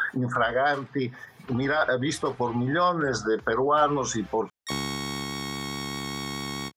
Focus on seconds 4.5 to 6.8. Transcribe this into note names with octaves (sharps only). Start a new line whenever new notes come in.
C#2 C#6 A#6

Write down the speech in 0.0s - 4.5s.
infraganti, mira, visto por millones de peruanos y por